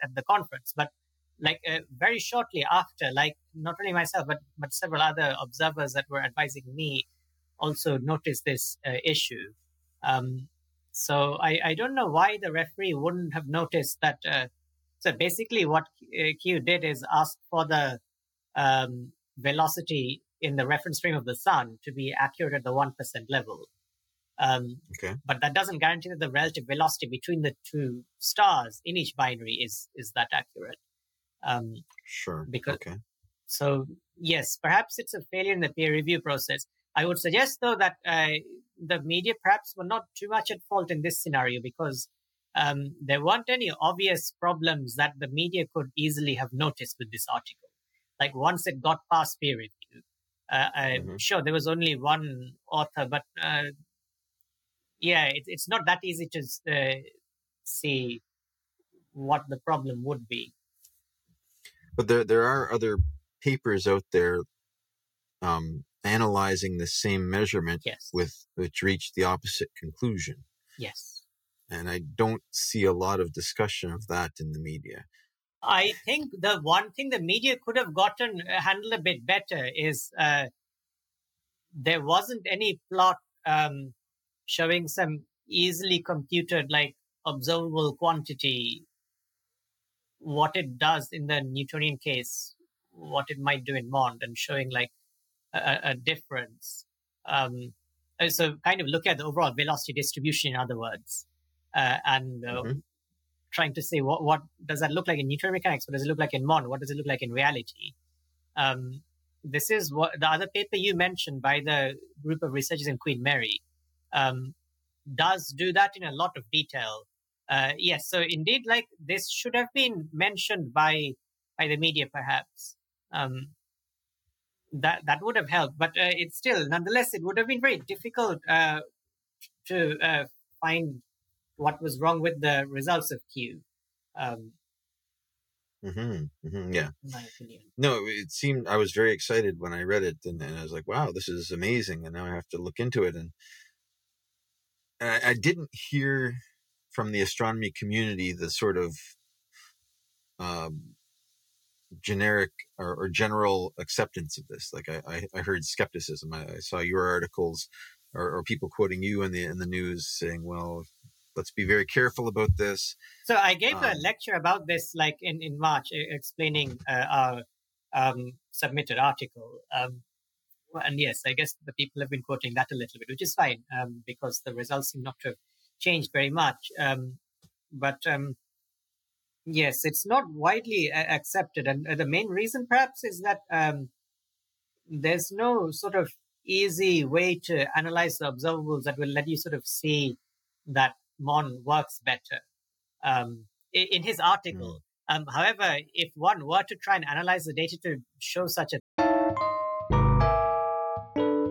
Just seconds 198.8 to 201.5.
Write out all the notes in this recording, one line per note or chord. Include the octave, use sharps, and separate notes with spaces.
D#4 E4 C#5 E5 F5 A5
D#5 C6
G#1 G#2 C3 B4 A#5 D6
A#4 E5 G#5 D6
D4 A4 B4